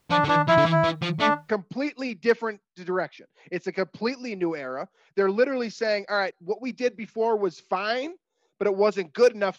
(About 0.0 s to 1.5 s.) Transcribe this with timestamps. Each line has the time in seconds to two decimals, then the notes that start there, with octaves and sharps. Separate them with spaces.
0.11 F3 D4
0.24 D3
0.29 E3 D4
0.48 F3 E4
0.57 D3
0.66 E3
0.72 E4
0.84 E3
1.02 F3
1.20 A3 D4